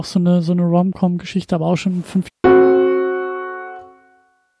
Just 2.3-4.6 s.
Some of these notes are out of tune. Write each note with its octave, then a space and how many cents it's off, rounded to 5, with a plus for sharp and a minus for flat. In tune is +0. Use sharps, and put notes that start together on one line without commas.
C4 +35 F#4 +0 A4 +0